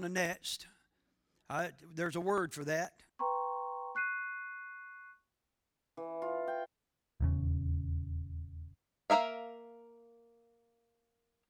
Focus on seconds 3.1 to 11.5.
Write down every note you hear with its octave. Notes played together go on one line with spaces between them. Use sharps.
B4 G5 A#5 C6 C#6
C#6 F#6 C7 D#7
E3
F4
G5
D#1 E2 C#3
A#3 A4 A#4 E5 F5